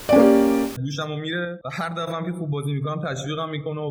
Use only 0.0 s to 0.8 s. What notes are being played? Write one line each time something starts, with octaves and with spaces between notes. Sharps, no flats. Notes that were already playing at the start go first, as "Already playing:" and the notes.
A#3 C#4 G4 D5